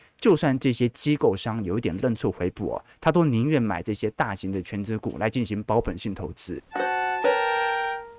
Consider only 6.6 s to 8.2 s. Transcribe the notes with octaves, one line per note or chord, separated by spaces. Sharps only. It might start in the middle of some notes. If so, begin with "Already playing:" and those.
F#4 C5 F#5 A5
A#4 B4 C#5 G5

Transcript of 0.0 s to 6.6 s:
就算这些机构商有一点认错回补哦，他都宁愿买这些大型的全值股来进行保本性投资。